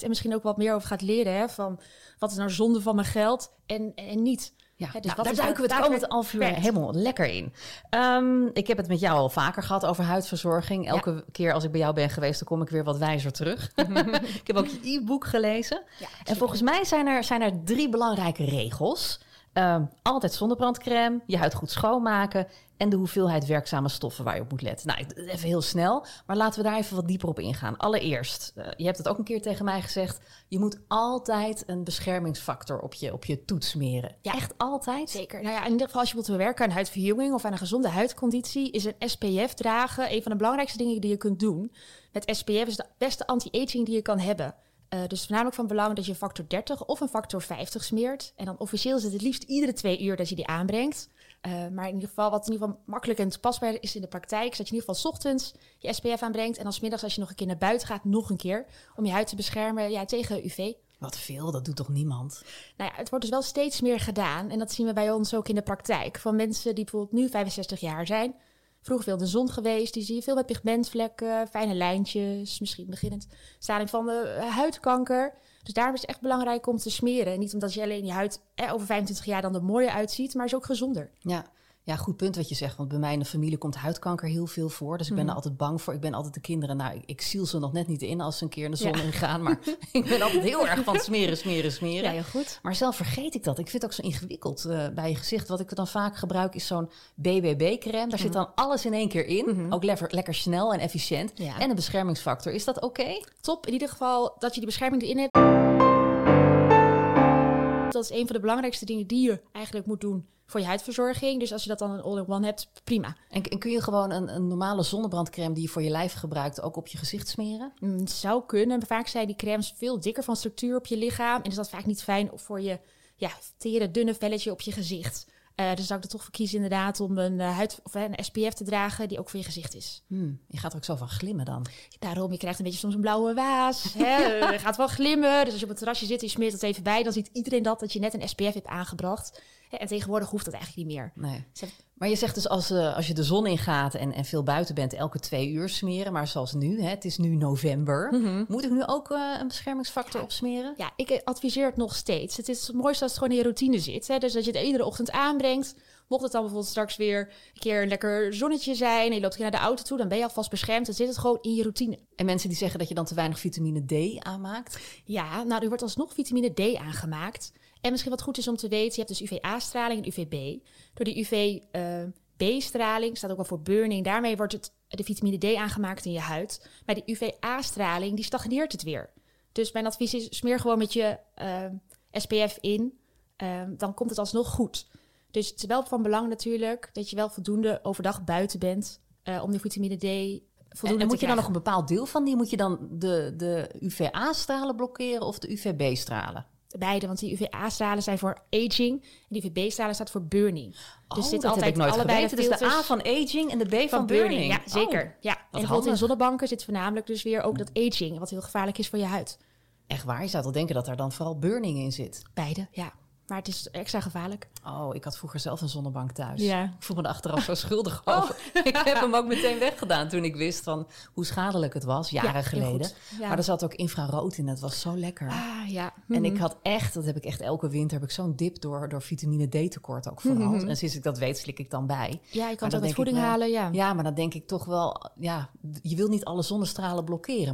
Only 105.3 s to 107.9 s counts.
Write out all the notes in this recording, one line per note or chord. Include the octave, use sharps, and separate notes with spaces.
C2 C3 E3 C4 D5 D6
C5 C6
G1 G2 D3 C4
A4 A5
D2 D3 C4